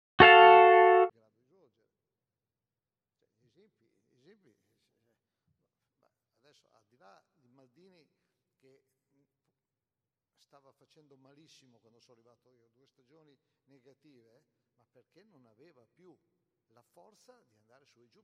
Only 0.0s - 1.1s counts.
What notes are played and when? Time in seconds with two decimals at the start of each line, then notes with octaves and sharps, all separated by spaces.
0.20 F#4 A4 F5 A5